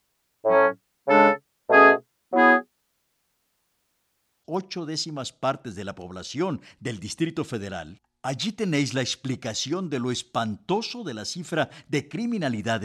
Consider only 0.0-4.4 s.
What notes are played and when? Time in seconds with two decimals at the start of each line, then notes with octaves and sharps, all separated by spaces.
0.44 A2 F#3 C#4
1.07 C#3 G#3 D4 A4
1.69 B2 A3 C#4 G#4
2.32 F#3 B3 E4 G#4